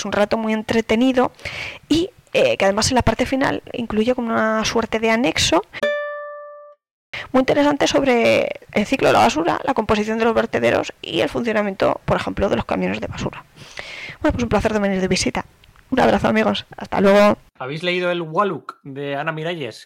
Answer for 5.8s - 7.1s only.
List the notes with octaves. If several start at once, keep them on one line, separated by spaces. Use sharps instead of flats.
D5